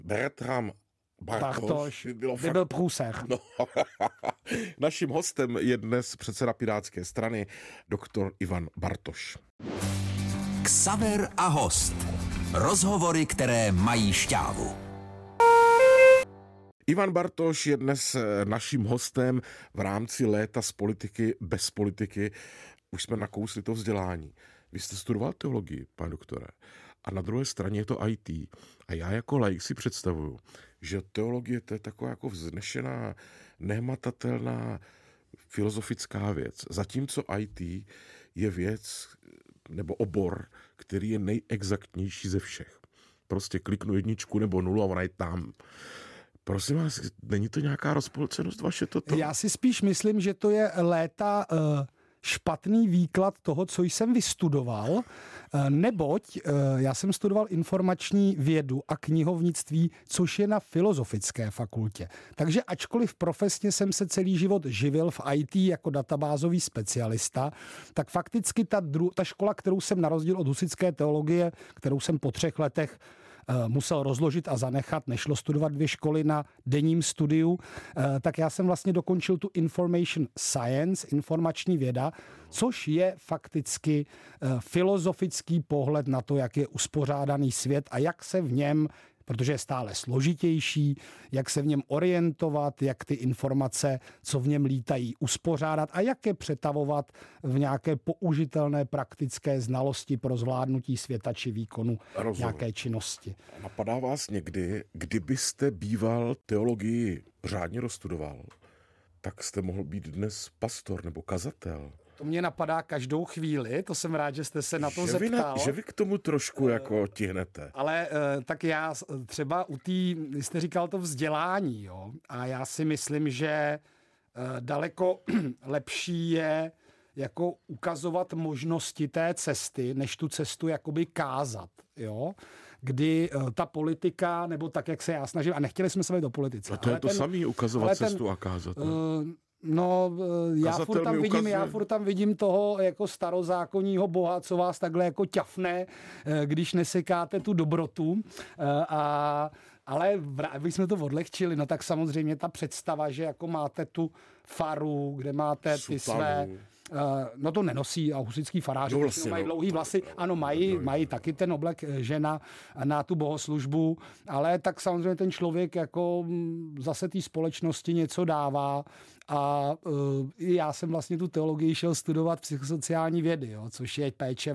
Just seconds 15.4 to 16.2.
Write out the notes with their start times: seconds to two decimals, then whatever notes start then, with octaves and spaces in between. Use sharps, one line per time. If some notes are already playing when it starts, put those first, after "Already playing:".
Already playing: A#4
15.79 C5
15.97 C5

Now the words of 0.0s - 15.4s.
Bertram Bartoš, Bartoš by, bylo by fakt... byl průsech. No. Naším hostem je dnes předseda Pirátské strany, doktor Ivan Bartoš. Ksaver a host. Rozhovory, které mají šťávu.